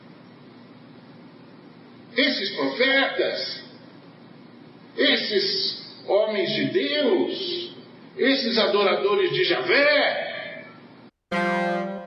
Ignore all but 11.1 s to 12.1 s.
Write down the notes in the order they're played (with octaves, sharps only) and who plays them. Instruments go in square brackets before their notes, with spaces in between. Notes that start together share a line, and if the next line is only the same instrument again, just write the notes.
[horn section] F3 [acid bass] G3